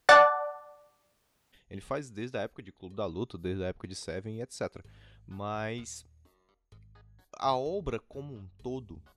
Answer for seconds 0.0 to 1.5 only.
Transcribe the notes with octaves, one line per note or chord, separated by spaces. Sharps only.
D5 F#5 A5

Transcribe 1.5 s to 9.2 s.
Ele faz desde a época de Clube da Luta, desde a época de Seven e etc. Mas a obra como um todo,